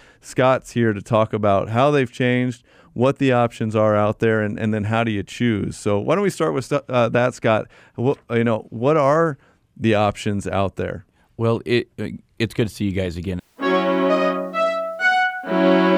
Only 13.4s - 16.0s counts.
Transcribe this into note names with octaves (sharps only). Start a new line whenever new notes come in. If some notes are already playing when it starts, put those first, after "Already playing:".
F#3 C#4 E4 C#5
D#5
E5
F#5
F#3 C#4 E4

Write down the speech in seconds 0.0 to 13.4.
Scott's here to talk about how they've changed, what the options are out there, and, and then how do you choose. So why don't we start with uh, that, Scott? What, you know, what are the options out there? Well, it it's good to see you guys again.